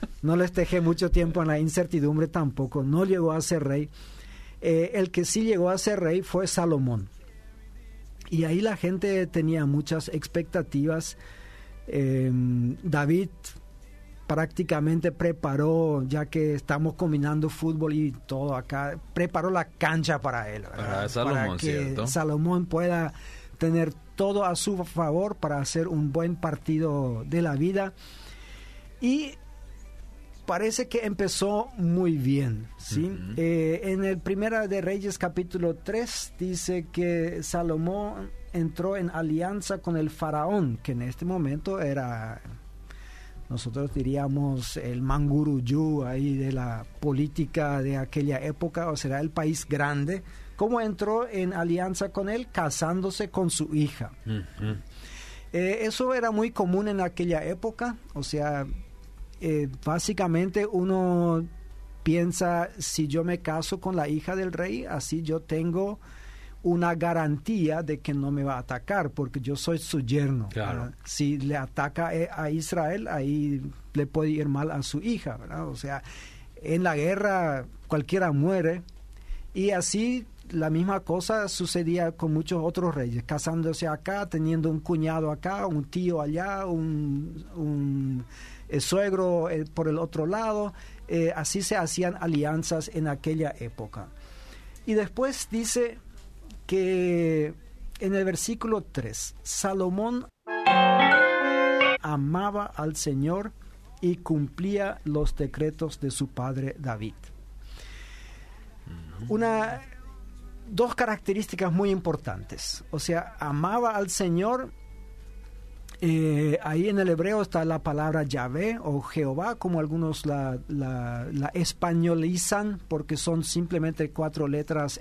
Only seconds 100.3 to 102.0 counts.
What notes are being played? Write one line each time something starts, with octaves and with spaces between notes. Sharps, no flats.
A3 F4 G#5
F#3 A#3 C5 G5
C#4 A4
D#4 F4 C5 F#6
C#4 C5
C#5 D#5 F#5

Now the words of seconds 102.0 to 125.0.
amaba al Señor y cumplía los decretos de su padre David. Una, dos características muy importantes. O sea, amaba al Señor. Eh, ahí en el hebreo está la palabra Yahvé o Jehová, como algunos la, la, españolizan, porque son simplemente cuatro letras